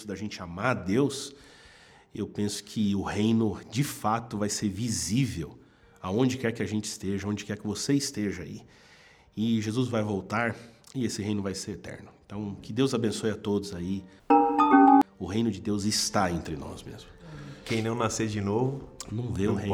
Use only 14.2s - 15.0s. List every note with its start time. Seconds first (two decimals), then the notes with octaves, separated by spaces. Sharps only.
14.30 D4 A#4 A#5
14.59 A5 D#6
14.71 C#4 G4
14.88 G#5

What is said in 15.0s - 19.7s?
O reino de Deus está entre nós mesmo. Quem não nascer de novo, não vê não o reino.